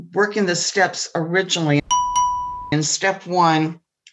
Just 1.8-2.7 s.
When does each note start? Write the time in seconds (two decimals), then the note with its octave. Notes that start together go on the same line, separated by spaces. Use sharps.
1.91 B5
2.16 B5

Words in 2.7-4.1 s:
In step one,